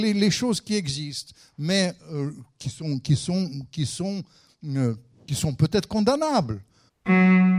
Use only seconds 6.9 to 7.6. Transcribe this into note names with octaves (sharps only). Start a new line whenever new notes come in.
F#3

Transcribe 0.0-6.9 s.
les, choses qui existent, mais euh, euh, qui sont peut-être condamnables